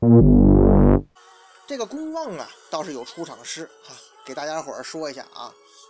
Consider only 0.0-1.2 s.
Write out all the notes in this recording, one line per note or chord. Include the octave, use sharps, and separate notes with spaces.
A#2
G1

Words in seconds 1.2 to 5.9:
这个公望啊，倒是有出场诗哈。给大家伙儿说一下啊，